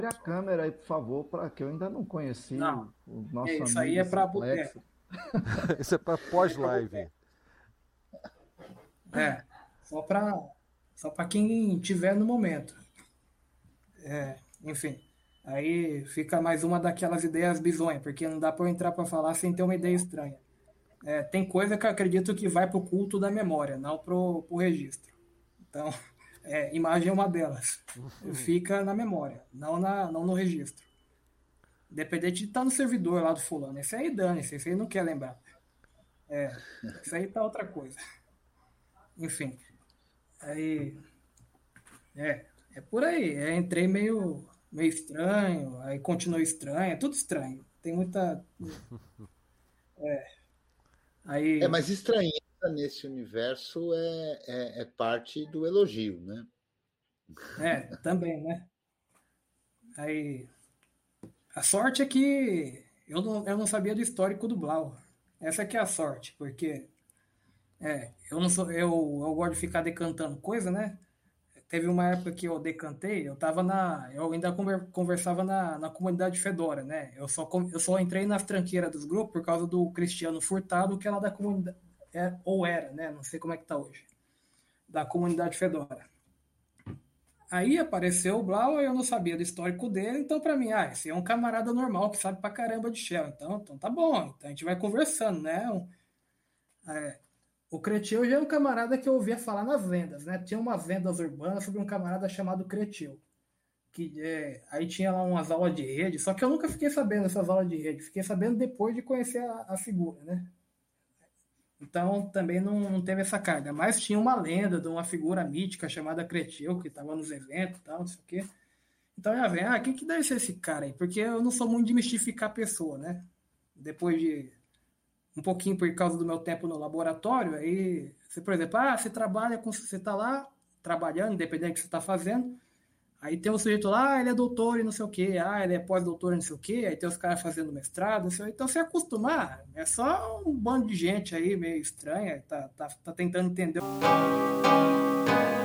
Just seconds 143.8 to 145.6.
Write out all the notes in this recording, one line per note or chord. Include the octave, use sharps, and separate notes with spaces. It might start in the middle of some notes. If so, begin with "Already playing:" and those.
Already playing: C#3 G3
E3 G#3 C#4 G4
E3 G#3 C#4 G4
A#2 G#3 B3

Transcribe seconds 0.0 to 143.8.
a câmera aí, por favor, para que eu ainda não conheci não. o nosso é, Isso aí é para Isso é para pós-live. É, só para só para quem tiver no momento. É, enfim, aí fica mais uma daquelas ideias bizonhas, porque não dá para eu entrar para falar sem ter uma ideia estranha. É, tem coisa que eu acredito que vai para o culto da memória, não para o registro. Então, é, imagem é uma delas. Uhum. Fica na memória, não, na, não no registro. Dependente de estar tá no servidor lá do fulano. Esse aí dane-se, esse aí não quer lembrar. É, isso aí tá outra coisa. Enfim. Aí. É, é por aí. É, entrei meio, meio estranho, aí continuou estranho, é tudo estranho. Tem muita. É, Aí... É, mas estranheza nesse universo é, é, é, parte do elogio, né? É, também, né? Aí. A sorte é que eu não, eu não sabia do histórico do Blau. Essa que é a sorte, porque é, eu não sou, eu, eu gosto de ficar decantando coisa, né? Teve uma época que eu decantei, eu tava na. Eu ainda conversava na, na comunidade Fedora, né? Eu só, eu só entrei nas tranqueiras dos grupos por causa do Cristiano Furtado, que é lá da comunidade. É, ou era, né? Não sei como é que tá hoje. Da comunidade Fedora. Aí apareceu o Blau, eu não sabia do histórico dele, então para mim, ah, esse é um camarada normal que sabe pra caramba de Shell. Então, então tá bom, então a gente vai conversando, né? É, o Cretil já é um camarada que eu ouvia falar nas vendas, né? Tinha umas vendas urbanas sobre um camarada chamado Cretil. Que, é, aí tinha lá umas aulas de rede, só que eu nunca fiquei sabendo dessas aulas de rede, fiquei sabendo depois de conhecer a, a figura, né? Então também não, não, teve essa carga. Mas tinha uma lenda de uma figura mítica chamada Cretil, que estava nos eventos e tal, não sei o quê. Então já vem, ah, quem que deve ser esse cara aí? Porque eu não sou muito de mistificar a pessoa, né? Depois de um pouquinho por causa do meu tempo no laboratório, aí você, por exemplo, ah, você trabalha com. Você está lá trabalhando, independente do que você está fazendo. Aí tem um sujeito lá, ah, ele é doutor e não sei o quê, ah, ele é pós-doutor e não sei o quê, aí tem os caras fazendo mestrado, sei, então você acostumar, é só um bando de gente aí meio estranha, tá, tá, tá tentando entender